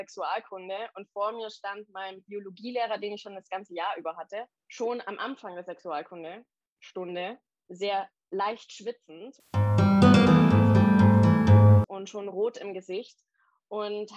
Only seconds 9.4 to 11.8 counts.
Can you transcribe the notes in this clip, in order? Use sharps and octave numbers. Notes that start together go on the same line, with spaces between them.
G#2
G3
G#2 B3
A#3
E3 A3
G#2
G3
G#2
E3
G#2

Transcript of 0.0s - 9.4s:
Sexualkunde und vor mir stand mein Biologielehrer, den ich schon das ganze Jahr über hatte, schon am Anfang der Sexualkunde-Stunde sehr leicht schwitzend